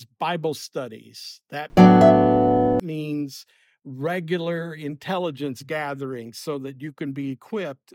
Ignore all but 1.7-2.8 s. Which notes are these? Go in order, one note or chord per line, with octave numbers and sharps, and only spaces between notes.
A2 F#3 B3 D4 D5
E5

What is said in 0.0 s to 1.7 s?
Bible studies. That